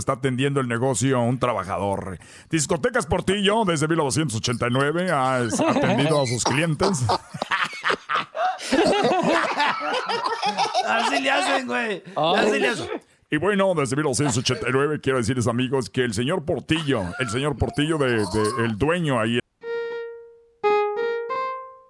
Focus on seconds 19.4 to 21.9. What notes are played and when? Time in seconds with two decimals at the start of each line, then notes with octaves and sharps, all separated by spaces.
19.64 A#4
20.64 G#4
20.97 A#4
21.30 C5